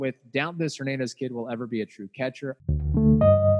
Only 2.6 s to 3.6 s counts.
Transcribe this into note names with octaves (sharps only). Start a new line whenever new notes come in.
D2
D3 A3
G2 D#5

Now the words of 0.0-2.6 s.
with doubt this Hernandez kid will ever be a true catcher.